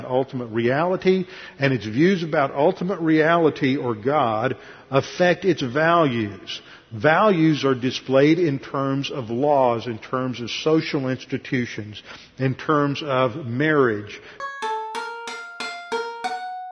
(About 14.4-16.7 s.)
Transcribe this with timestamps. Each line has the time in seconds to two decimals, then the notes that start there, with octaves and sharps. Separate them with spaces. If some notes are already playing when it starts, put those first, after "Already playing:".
Already playing: C#5
14.62 A4
14.95 A#4
15.27 F5
15.60 F5
15.92 A#4
16.24 F#5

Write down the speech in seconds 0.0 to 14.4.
ultimate reality, and its views about ultimate reality or God affect its values. Values are displayed in terms of laws, in terms of social institutions, in terms of marriage,